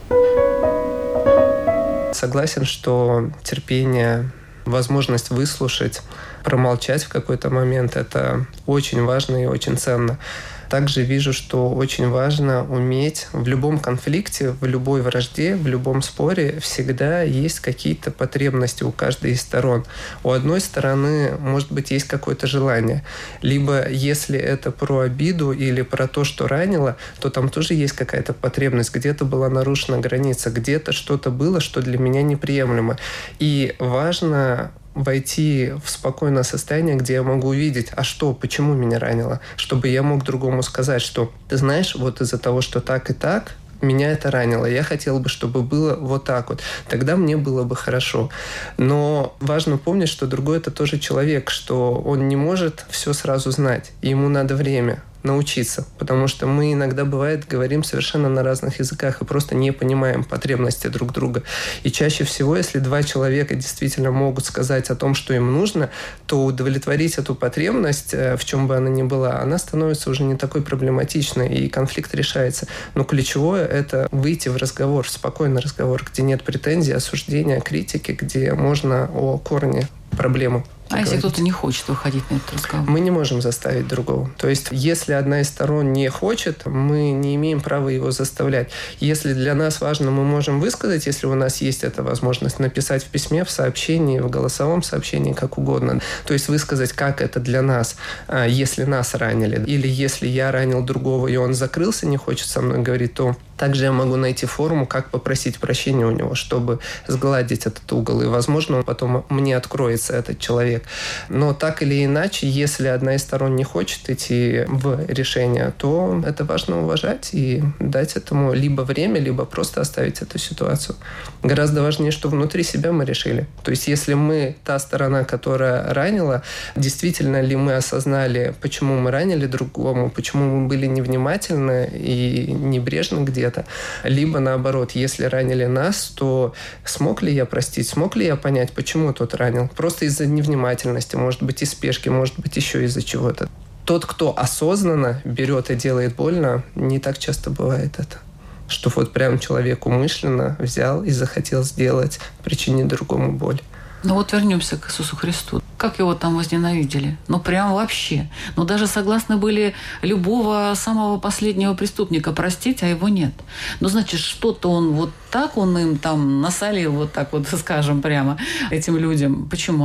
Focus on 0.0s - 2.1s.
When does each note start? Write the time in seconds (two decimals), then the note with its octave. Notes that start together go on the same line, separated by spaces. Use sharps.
0.11 B4
0.37 C#5
0.63 D#5
1.15 D#5
1.26 C#5
1.37 D#5
1.67 E5